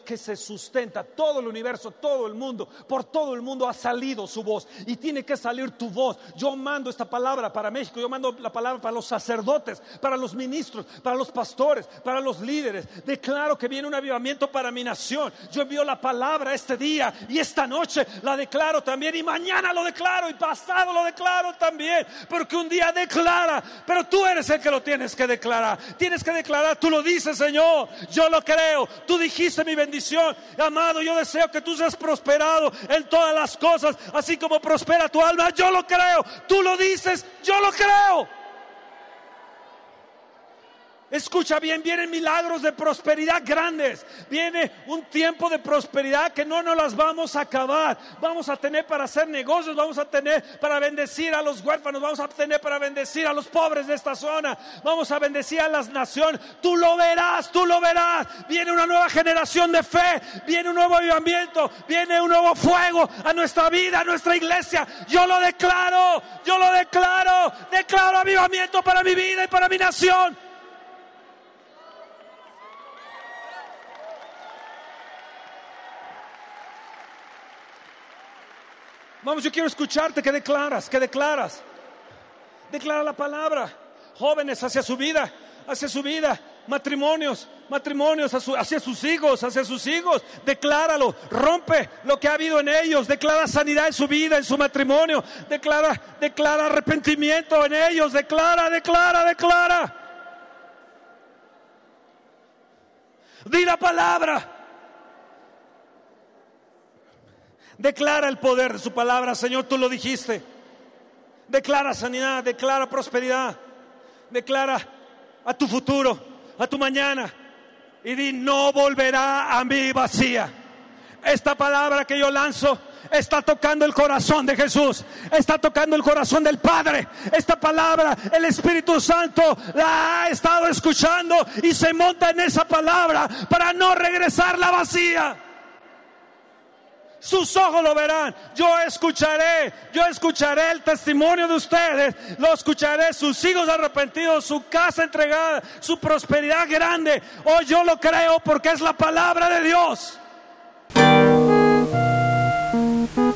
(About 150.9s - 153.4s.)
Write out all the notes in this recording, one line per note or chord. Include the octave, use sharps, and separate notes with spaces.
D#3 G3 B3 D5
G#4
B2 F5
A#3
B3 G#4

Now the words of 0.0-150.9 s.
que se sustenta. Todo el universo, todo el mundo, por todo el mundo ha salido su voz y tiene que salir tu voz. Yo mando esta palabra para México, yo mando la palabra para los sacerdotes, para los ministros, para los pastores, para los líderes. Declaro que viene un avivamiento para mi nación. Yo envío la palabra este día y esta noche la declaro también y mañana lo declaro y pasado lo declaro también. Porque un día declara, pero tú eres el que lo tienes que declarar. Tienes que declarar, tú lo dices Señor, yo lo creo. Tú dijiste mi bendición. Amado, yo deseo que tú seas prosperado en todas las cosas, así como prospera tu alma. Yo lo creo. Tú lo dices, yo lo creo. Escucha bien, vienen milagros de prosperidad grandes. Viene un tiempo de prosperidad que no nos las vamos a acabar. Vamos a tener para hacer negocios, vamos a tener para bendecir a los huérfanos, vamos a tener para bendecir a los pobres de esta zona. Vamos a bendecir a las naciones. Tú lo verás, tú lo verás. Viene una nueva generación de fe, viene un nuevo avivamiento, viene un nuevo fuego a nuestra vida, a nuestra iglesia. Yo lo declaro, yo lo declaro. Declaro avivamiento para mi vida y para mi nación. Vamos, yo quiero escucharte, que declaras, que declaras. Declara la palabra. Jóvenes hacia su vida, hacia su vida. Matrimonios, matrimonios hacia sus hijos, hacia sus hijos. Decláralo, rompe lo que ha habido en ellos. Declara sanidad en su vida, en su matrimonio. Declara, declara arrepentimiento en ellos. Declara, declara, declara. Di la palabra. Declara el poder de su palabra, Señor, tú lo dijiste. Declara sanidad, declara prosperidad, declara a tu futuro, a tu mañana. Y di, no volverá a mí vacía. Esta palabra que yo lanzo está tocando el corazón de Jesús, está tocando el corazón del Padre. Esta palabra, el Espíritu Santo la ha estado escuchando y se monta en esa palabra para no regresar la vacía sus ojos lo verán. Yo escucharé, yo escucharé el testimonio de ustedes, lo escucharé, sus hijos arrepentidos, su casa entregada, su prosperidad grande. Oh, yo lo creo porque es la palabra de Dios.